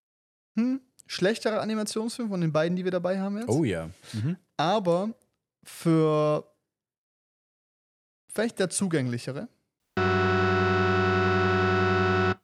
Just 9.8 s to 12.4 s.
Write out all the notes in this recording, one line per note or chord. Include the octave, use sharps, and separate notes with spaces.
G2 F#3 F#4 E5